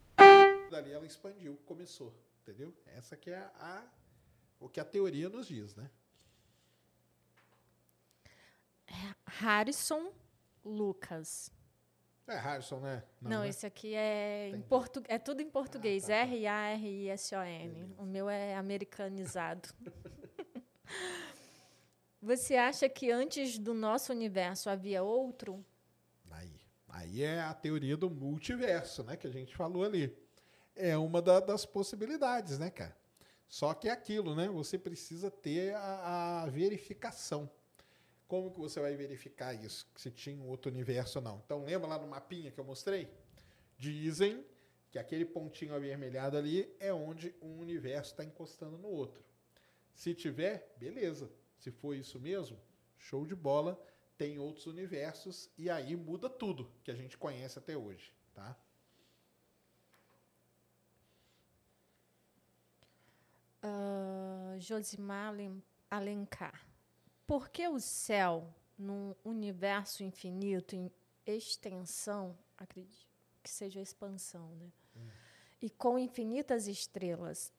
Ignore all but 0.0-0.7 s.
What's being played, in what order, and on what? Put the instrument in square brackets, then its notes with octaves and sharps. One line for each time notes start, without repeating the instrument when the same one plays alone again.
[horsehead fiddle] G4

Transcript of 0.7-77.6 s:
dali ela expandiu, começou, entendeu? Essa que é a, o que a teoria nos diz, né? Harrison Lucas. É Harrison, né? Não, né? esse aqui é, em portu... é tudo em português. Ah, tá, tá. R-A-R-I-S-O-N. O meu é americanizado. Você acha que antes do nosso universo havia outro? Aí, aí é a teoria do multiverso, né? Que a gente falou ali. É uma da- das possibilidades, né, cara? Só que é aquilo, né? Você precisa ter a, a verificação. Como que você vai verificar isso? Se tinha um outro universo ou não? Então, lembra lá no mapinha que eu mostrei? Dizem que aquele pontinho avermelhado ali é onde um universo está encostando no outro. Se tiver, beleza. Se for isso mesmo, show de bola. Tem outros universos e aí muda tudo que a gente conhece até hoje, tá? Ah, Josimar Alen- Alencar. Por que o céu, num universo infinito, em extensão, acredito que seja expansão, né? E com infinitas estrelas,